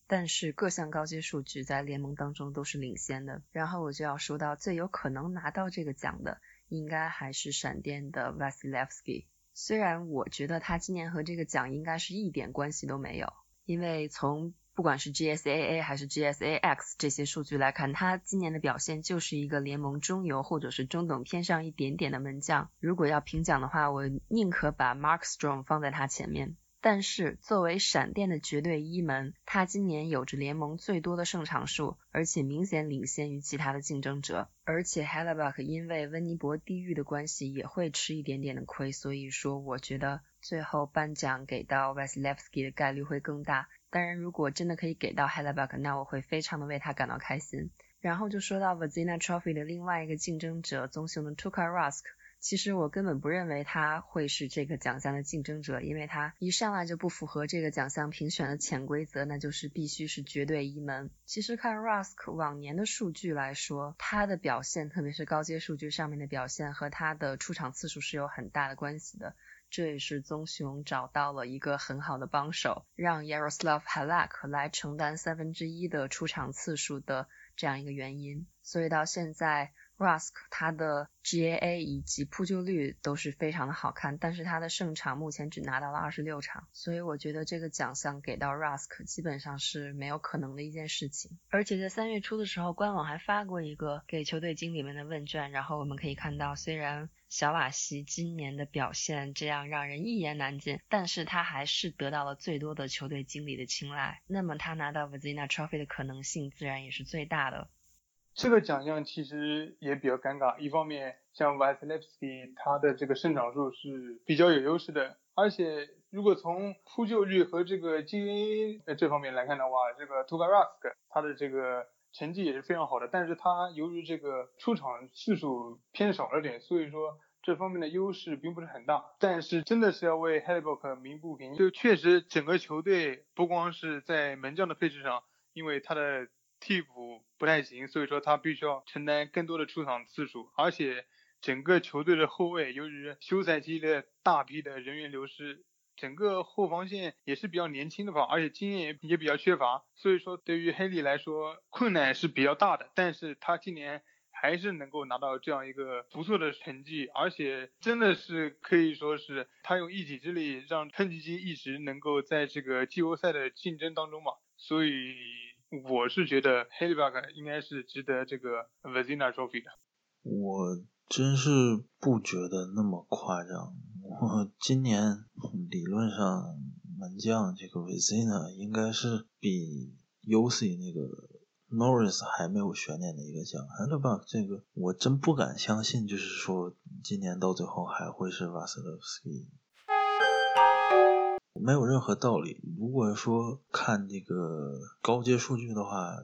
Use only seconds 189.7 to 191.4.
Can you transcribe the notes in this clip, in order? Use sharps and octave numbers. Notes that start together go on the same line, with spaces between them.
G#4 G5
A4 C5 G6
G#4 C5 A#5 D6
F#4 D5 F#5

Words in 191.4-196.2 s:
没有任何道理。如果说看这个高阶数据的话。